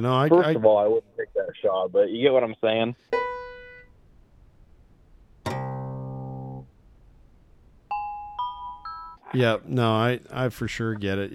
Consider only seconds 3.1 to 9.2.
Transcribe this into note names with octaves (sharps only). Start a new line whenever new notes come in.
B4
C2 G#2
G#5
B5
E6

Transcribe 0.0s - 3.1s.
No, I, First I of all, I wouldn't take that shot, but you get what I'm saying.